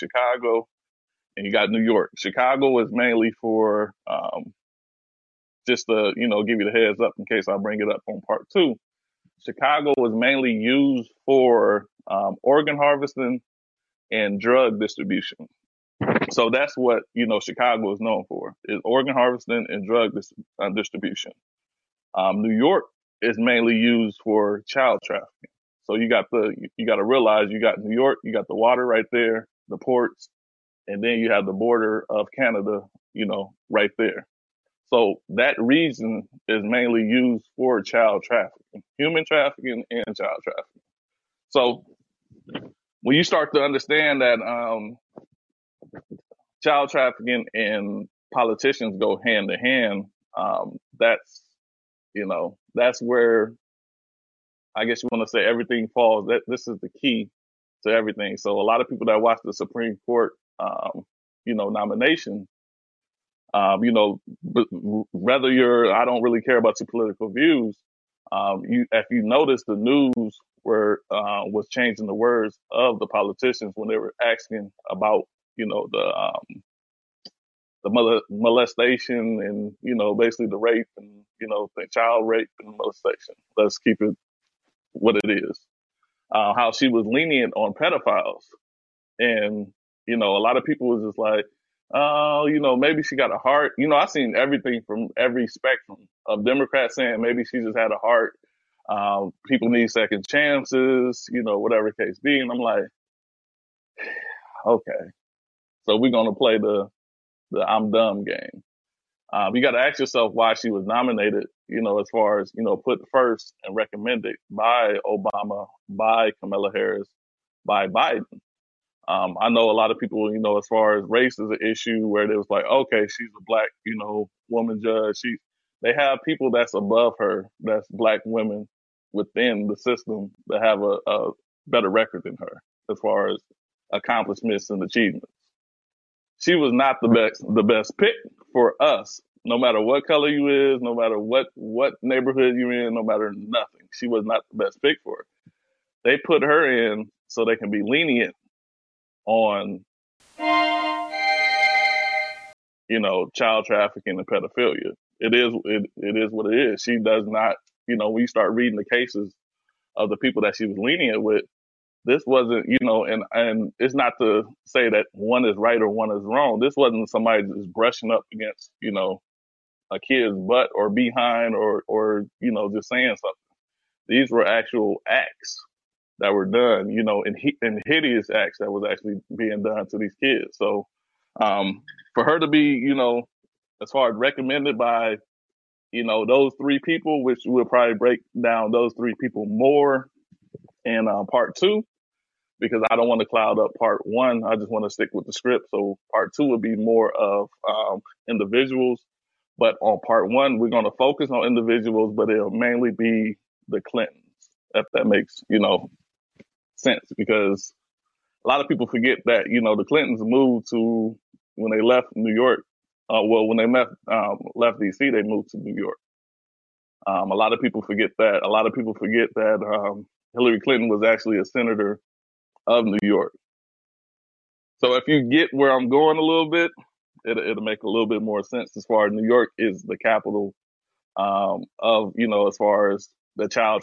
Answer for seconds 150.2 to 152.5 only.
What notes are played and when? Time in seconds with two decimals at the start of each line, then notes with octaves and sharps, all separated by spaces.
150.40 D#4 F5 C6
151.13 D#5 G5 C7